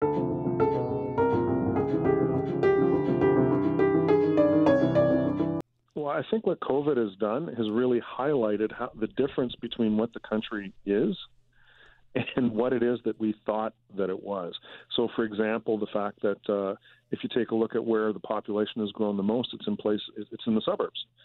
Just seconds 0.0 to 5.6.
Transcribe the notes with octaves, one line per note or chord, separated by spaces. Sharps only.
D2 A4
C3 F3
D2
C3 F3
C#2 A4
B2
C#2
B2
C2 A#4
A#2 F3
C2
F3
A#2
C#2 G#4
C3 E3
C#2 G4
C3 E3
C#2
C#3 F3
C#2 G4
C#3 F3
D2
C3 F3
D2 G4
C3 F3
G2
E3
G2 G4
E3
G2 G#4
D#3
G2 D5
D#3
C2 C#5
C3 E3
C2 D5
C3 E3
G2
E3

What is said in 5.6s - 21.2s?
Well, I think what COVID has done has really highlighted how the difference between what the country is and what it is that we thought that it was. So, for example, the fact that uh, if you take a look at where the population has grown the most, it's in place, it's in the suburbs